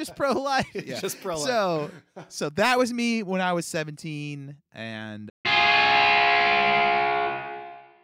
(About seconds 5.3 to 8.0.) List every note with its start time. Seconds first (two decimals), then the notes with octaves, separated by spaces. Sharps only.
5.46 F4 G#4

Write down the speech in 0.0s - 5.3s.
just pro life. Yeah. Just pro-life. So so that was me when I was 17 and